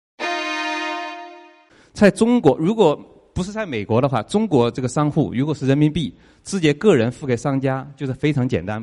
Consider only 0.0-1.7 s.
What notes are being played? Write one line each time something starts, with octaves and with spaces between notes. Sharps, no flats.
D#4 F4